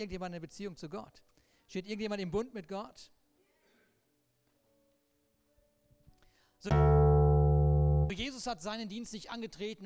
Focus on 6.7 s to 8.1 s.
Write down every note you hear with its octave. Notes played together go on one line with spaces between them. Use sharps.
D2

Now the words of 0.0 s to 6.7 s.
irgendjemand eine Beziehung zu Gott? Steht irgendjemand im Bund mit Gott? So,